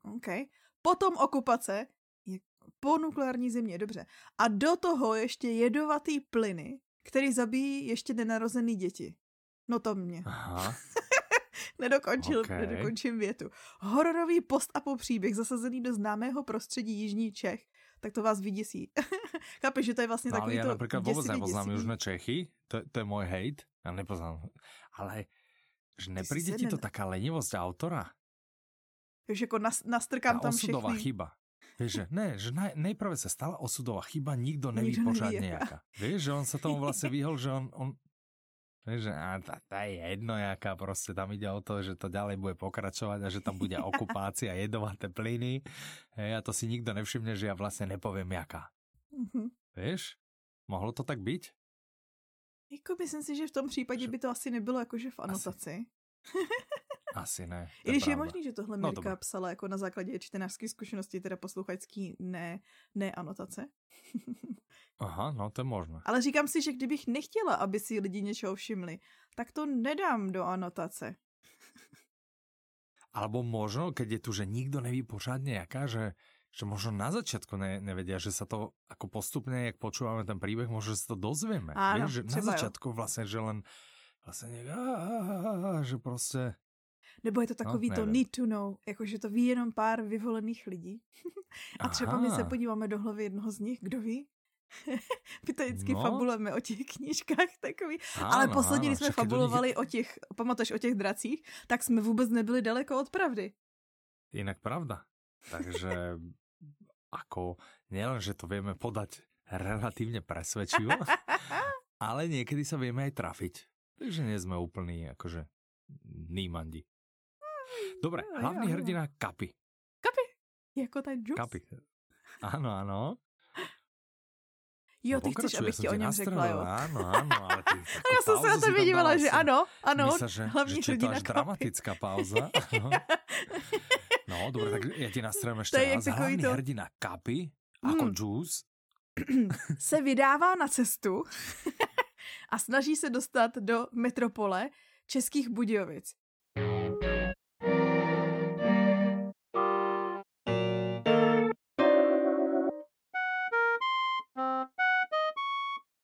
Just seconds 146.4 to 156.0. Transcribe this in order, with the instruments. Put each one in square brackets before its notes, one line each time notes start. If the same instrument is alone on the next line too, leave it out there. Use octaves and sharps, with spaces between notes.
[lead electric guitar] F#2 [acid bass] A2 [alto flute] G#4
[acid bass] A1 [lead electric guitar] F#3 D#4 [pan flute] C#5
[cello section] E3 F#3 C4 A#4 D5
G3 A#3 D5
[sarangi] G3 [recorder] F4 [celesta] A#4 D6 D#6
[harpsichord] A#2 [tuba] F#3
[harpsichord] D#3 [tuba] A#3 [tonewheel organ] A4
[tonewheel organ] C#4 E4 F#4 [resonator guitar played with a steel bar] D#4 C5 D5
[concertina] F#5
A#4
C6
C4
F#5
D#5
C#6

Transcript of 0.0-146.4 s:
OK. Potom okupace, po nukleární zimě, dobře. A do toho ještě jedovatý plyny, který zabíjí ještě nenarozený děti. No to mě. Aha. Nedokončil, okay. nedokončím větu. Hororový post a po příběh zasazený do známého prostředí Jižní Čech. Tak to vás vyděsí. Chápeš, že to je vlastně no, takový já to například vůbec nepoznám Južné Čechy, to, to je můj hejt, já nepoznám. Ale že nepríde ti to taká lenivost autora? Už jako nas, nastrkám Ta tam všechny. chyba. Vieš, že, ne, že naj, nejprve sa stala osudová chyba, nikto neví nikto pořádne jaká. Vieš, že on sa tomu vlastne vyhol, že on, on Vieš, že a tá, tá je jedno jaká, proste tam ide o to, že to ďalej bude pokračovať a že tam bude okupácia, jedovaté plyny. Hej, a to si nikto nevšimne, že ja vlastne nepoviem jaká. Mm-hmm. Vieš, mohlo to tak byť? Jako myslím si, že v tom případě by to asi nebylo jakože v anotaci. Asi ne. I když je možný, že tohle no, Mirka no, psala jako na základě čtenářské zkušenosti, teda posluchačský, ne, ne anotace. Aha, no to je možné. Ale říkám si, že kdybych nechtěla, aby si lidi něčeho všimli, tak to nedám do anotace. Alebo možno, keď je tu, že nikdo neví pořádně jaká, že, že možno na začiatku ne, nevedia, že sa to ako postupne, jak počúvame ten príbeh, možno sa to dozvieme. Áno, Vieš, že na začiatku jo. vlastne, že len vlastne nejak, že prostě nebo je to no, takový no, to need to know, jakože to ví jenom pár vyvolených lidí. A třeba Aha. my se podíváme do hlavy jednoho z nich, kdo ví? my to vždycky no. fabulujeme o těch knížkách takový. Ano, Ale posledně, když jsme fabulovali nich... o těch, pamatuješ, o těch dracích, tak jsme vůbec nebyli daleko od pravdy. Jinak pravda. Takže ako nielen, že to vieme podať relatívne presvedčivo, ale niekedy sa vieme aj trafiť. Takže nie sme úplní akože nímandi. Dobre, hlavný hrdina Kapy. Kapy? Jako ten Juice? Kapy. Ano, ano. Jo, ty no, chceš, abych ti o něm řekla, jo. Ano, ano, ale ty A já jsem se na to dívala, že ano, ano, Myslel, že, hlavní že hrdina to až dramatická pauza. no, dobré, tak já ti nastrojím ještě raz. Hlavní to... hrdina Kapy, jako hmm. Juice, se vydává na cestu a snaží se dostat do metropole Českých Budějovic.